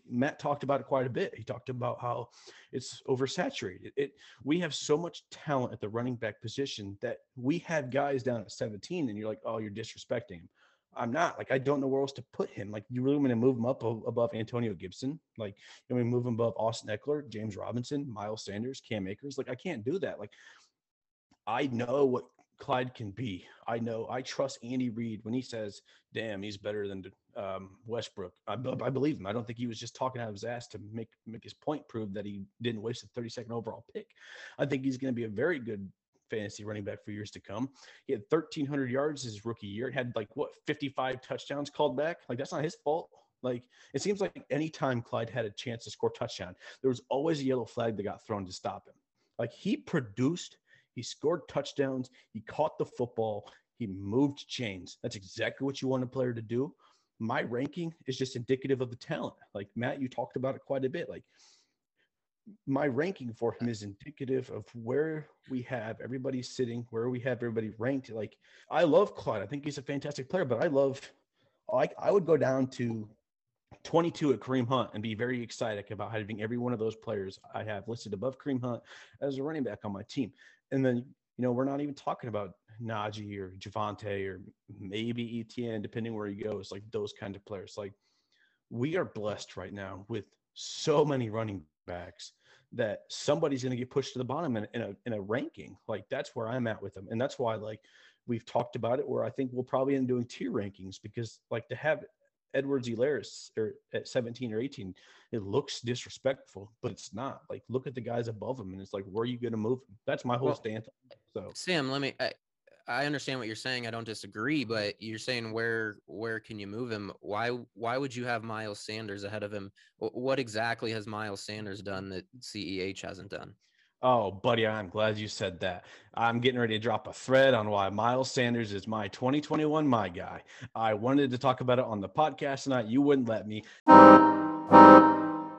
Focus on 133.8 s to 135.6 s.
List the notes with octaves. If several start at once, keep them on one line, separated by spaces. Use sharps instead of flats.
G#2 E3 G3 C4 D#4
G#2 E3 G3 C4 D#4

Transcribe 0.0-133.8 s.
Matt talked about it quite a bit. He talked about how it's oversaturated. It we have so much talent at the running back position that we have guys down at 17 and you're like oh you're disrespecting him I'm not like I don't know where else to put him. Like you really want to move him up above Antonio Gibson? Like you want to move him above Austin Ekeler, James Robinson, Miles Sanders, Cam Akers? Like I can't do that. Like I know what Clyde can be. I know I trust Andy Reid when he says, "Damn, he's better than um, Westbrook." I, I, believe him. I don't think he was just talking out of his ass to make make his point, prove that he didn't waste a 32nd overall pick. I think he's going to be a very good fantasy running back for years to come. He had 1,300 yards his rookie year. It had like what 55 touchdowns called back. Like that's not his fault. Like it seems like anytime Clyde had a chance to score touchdown, there was always a yellow flag that got thrown to stop him. Like he produced, he scored touchdowns, he caught the football, he moved chains. That's exactly what you want a player to do. My ranking is just indicative of the talent. Like Matt, you talked about it quite a bit. Like my ranking for him is indicative of where we have everybody sitting, where we have everybody ranked. Like I love Clyde. I think he's a fantastic player, but I love like I would go down to 22 at Kareem Hunt and be very excited about having every one of those players I have listed above Kareem Hunt as a running back on my team. And then, you know, we're not even talking about Najee or Javonte or maybe Etienne, depending where he goes, like those kind of players. Like we are blessed right now with so many running backs that somebody's going to get pushed to the bottom in, in, a, in a ranking. Like that's where I'm at with them. And that's why like we've talked about it where I think we'll probably end doing tier rankings because like to have Edwards-Helaire or at 17 or 18, it looks disrespectful, but it's not. Like look at the guys above him and it's like, where are you going to move him? That's my whole well, stance. So Sam, let me, I, I understand what you're saying. I don't disagree, but you're saying where where can you move him? Why why would you have Miles Sanders ahead of him? What exactly has Miles Sanders done that CEH hasn't done? Oh, buddy, I'm glad you said that. I'm getting ready to drop a thread on why Miles Sanders is my 2021 my guy. I wanted to talk about it on the podcast tonight. You wouldn't let me.